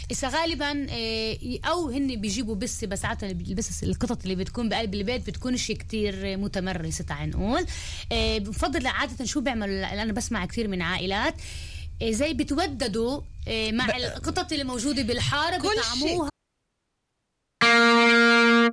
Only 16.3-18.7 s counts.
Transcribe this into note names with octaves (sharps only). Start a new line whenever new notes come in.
A#3